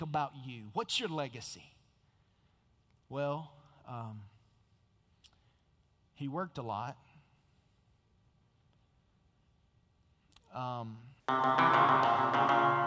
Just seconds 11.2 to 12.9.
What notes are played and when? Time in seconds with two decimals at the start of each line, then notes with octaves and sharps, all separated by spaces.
11.29 C3
11.44 C3
11.58 C3 E3
11.74 A#2 C#3
11.89 C3
12.03 A#2
12.19 C3
12.34 A#2 C#3
12.49 A#2 C#3